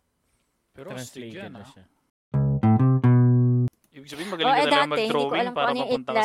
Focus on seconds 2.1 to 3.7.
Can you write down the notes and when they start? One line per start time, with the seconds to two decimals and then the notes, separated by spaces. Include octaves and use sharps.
2.34 C#2
2.63 A2
2.79 C3
3.04 B2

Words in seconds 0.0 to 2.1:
Pero astig Translated yan, na siya.